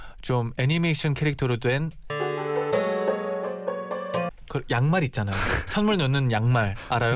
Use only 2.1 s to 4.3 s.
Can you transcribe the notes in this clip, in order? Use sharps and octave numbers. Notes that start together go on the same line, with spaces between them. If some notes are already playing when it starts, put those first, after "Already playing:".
Already playing: D3
F#4 G#4
G4 A4
A4 B4
F#3 G#3 B4 C#5
C#5 D#5
C5 D5
B4 C#5
C5 D5
F3 C5 D5